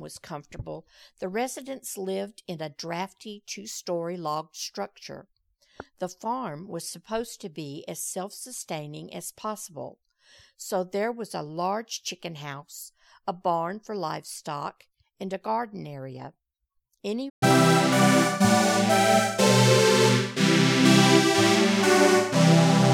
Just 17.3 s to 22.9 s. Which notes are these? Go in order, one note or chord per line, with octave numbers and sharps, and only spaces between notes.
C3 E3 G3 E5 G5
D5 F#5
A2 G3 D5 F#5
E5 G5
B2 G3 A4 C5
C3 E3 G3
E4 G4
A2 G3
D4 F#4
C3 E3 G3